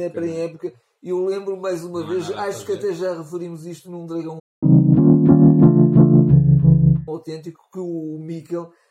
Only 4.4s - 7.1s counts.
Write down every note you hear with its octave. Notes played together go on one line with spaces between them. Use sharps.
C#3 E3 G3 C4 D#4
D#3 G3 A#3 C#4 F4
D#3 G3 A#3 C#4 F4
C#3 E3 A3 D4 F4
C#3 E3 A3 D4 F4
C#2 C#3 E3
C#2 C#3 E3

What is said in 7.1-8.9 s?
Autêntico, que o Mikel